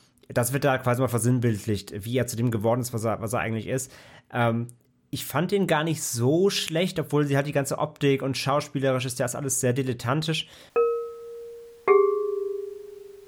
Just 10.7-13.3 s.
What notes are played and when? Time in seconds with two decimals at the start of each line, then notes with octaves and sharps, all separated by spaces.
10.76 A#4
11.88 G4 G#4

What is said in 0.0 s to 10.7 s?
das wird da quasi mal versinnbildlicht, wie er zu dem geworden ist, was er, was er eigentlich ist. Ähm, ich fand den gar nicht so schlecht, obwohl sie hat die ganze Optik und schauspielerisch ist das alles sehr dilettantisch.